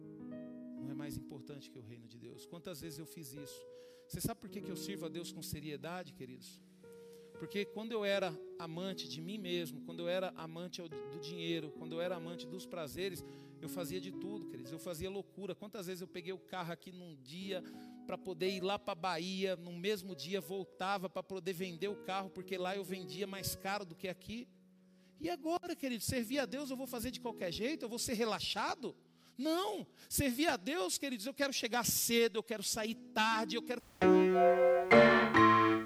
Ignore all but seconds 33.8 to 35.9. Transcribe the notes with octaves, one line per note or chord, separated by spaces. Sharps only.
F#3 D#4
C5 F5
D2 A#3 D5 C7
A2 C6 A#6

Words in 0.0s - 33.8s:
Não é mais importante que o reino de Deus. Quantas vezes eu fiz isso? Você sabe por que eu sirvo a Deus com seriedade, queridos? Porque quando eu era amante de mim mesmo, quando eu era amante do dinheiro, quando eu era amante dos prazeres, eu fazia de tudo, queridos. Eu fazia loucura. Quantas vezes eu peguei o carro aqui num dia para poder ir lá para a Bahia, no mesmo dia voltava para poder vender o carro, porque lá eu vendia mais caro do que aqui. E agora, queridos, servir a Deus eu vou fazer de qualquer jeito? Eu vou ser relaxado? Não, servir a Deus, queridos, eu quero chegar cedo, eu quero sair tarde, eu quero